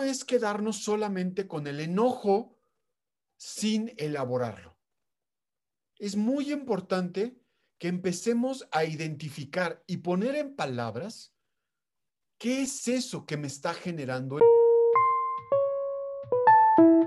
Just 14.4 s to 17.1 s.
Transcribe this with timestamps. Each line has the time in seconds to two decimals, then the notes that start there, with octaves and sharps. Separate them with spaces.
14.41 A#4
14.95 C6
15.52 C#5
16.32 B4
16.47 A5
16.78 E4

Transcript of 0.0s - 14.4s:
es quedarnos solamente con el enojo sin elaborarlo. Es muy importante que empecemos a identificar y poner en palabras qué es eso que me está generando